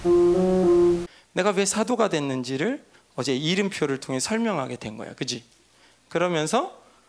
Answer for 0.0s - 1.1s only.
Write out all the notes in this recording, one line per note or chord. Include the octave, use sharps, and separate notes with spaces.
F3
F#3
F3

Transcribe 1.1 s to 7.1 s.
내가 왜 사도가 됐는지를 어제 이름표를 통해 설명하게 된 거야. 그지? 그러면서